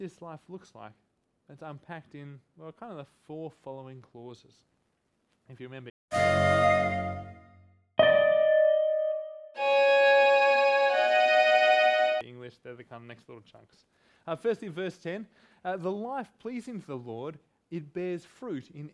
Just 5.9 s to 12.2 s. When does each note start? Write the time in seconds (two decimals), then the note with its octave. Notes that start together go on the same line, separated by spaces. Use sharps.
6.12 F#1 D#5 F5
7.99 D5 D#5
9.58 C#5 G#5
10.93 D#5 F#5